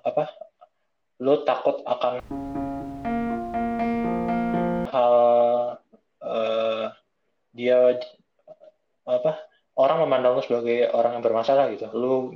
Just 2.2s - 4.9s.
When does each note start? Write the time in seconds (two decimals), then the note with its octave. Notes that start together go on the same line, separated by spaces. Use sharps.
2.31 C#3
2.55 C#3
2.80 C#3
3.05 A#3
3.30 F4
3.54 A#3
3.79 A#3
4.04 F3
4.28 A#3
4.54 F3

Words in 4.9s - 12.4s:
hal uh, dia apa? Orang memandang lo sebagai orang yang bermasalah gitu. Lo